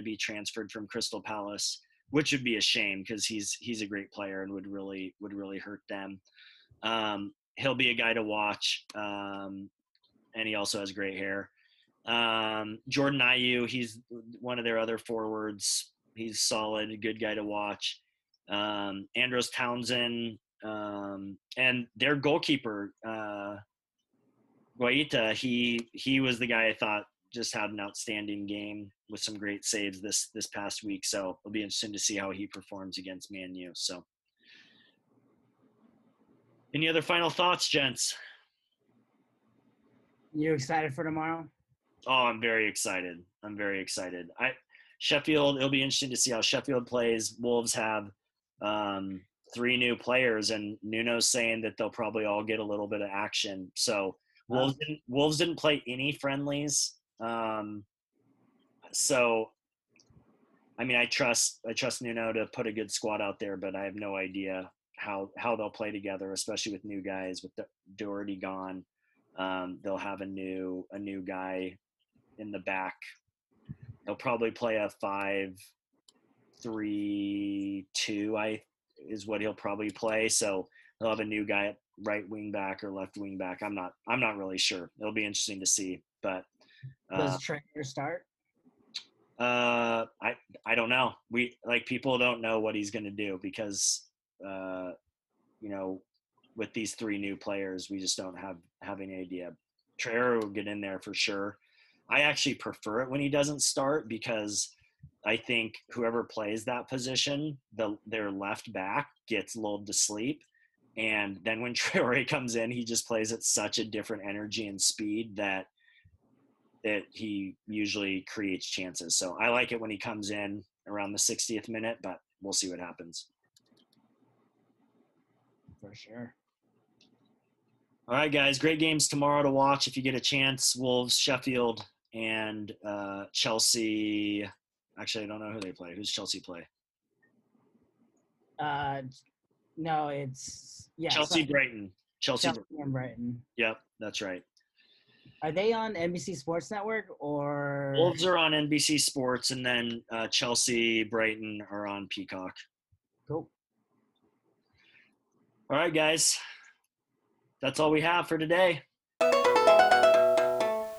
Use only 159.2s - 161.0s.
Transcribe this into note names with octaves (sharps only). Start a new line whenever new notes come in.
B3 E5
C#5
B2 B4
A4
G#3 E5
F#5
B2 F#5
E5
B2
B2
A3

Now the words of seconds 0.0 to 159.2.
be transferred from Crystal Palace, which would be a shame because he's he's a great player and would really would really hurt them. Um, he'll be a guy to watch, um, and he also has great hair. Um, Jordan Ayew, he's one of their other forwards. He's solid, good guy to watch. Um, Andros Townsend, um, and their goalkeeper, uh, Guaita, he he was the guy I thought just had an outstanding game with some great saves this this past week. So it'll be interesting to see how he performs against Man U. So, any other final thoughts, gents? You excited for tomorrow? Oh, I'm very excited. I'm very excited. I Sheffield. It'll be interesting to see how Sheffield plays. Wolves have um, three new players, and Nuno's saying that they'll probably all get a little bit of action. So Wolves didn't, Wolves didn't play any friendlies. Um, so, I mean, I trust I trust Nuno to put a good squad out there, but I have no idea how how they'll play together, especially with new guys with Doherty gone. Um, they'll have a new a new guy in the back. They'll probably play a five three two. I is what he'll probably play. So he'll have a new guy at right wing back or left wing back. I'm not I'm not really sure. It'll be interesting to see. But uh, Does Traore start? uh, I I don't know. We like people don't know what he's going to do because uh, you know with these three new players, we just don't have have any idea. Traore will get in there for sure. I actually prefer it when he doesn't start because I think whoever plays that position, the their left back gets lulled to sleep. And then when Traore comes in, he just plays at such a different energy and speed that that he usually creates chances. So I like it when he comes in around the 60th minute, but we'll see what happens. For sure. All right, guys, great games tomorrow to watch if you get a chance. Wolves, Sheffield, and uh, Chelsea. Actually, I don't know who they play. Who's Chelsea play? Uh, no, it's yeah. Chelsea, so- Brighton. Chelsea. Chelsea and Brighton. Yep, that's right. Are they on NBC Sports Network or? Wolves are on NBC Sports, and then uh, Chelsea, Brighton are on Peacock. Cool. All right, guys. That's all we have for today.